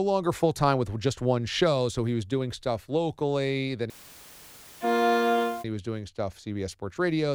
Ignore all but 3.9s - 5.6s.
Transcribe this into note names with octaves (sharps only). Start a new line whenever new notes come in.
A#3 F4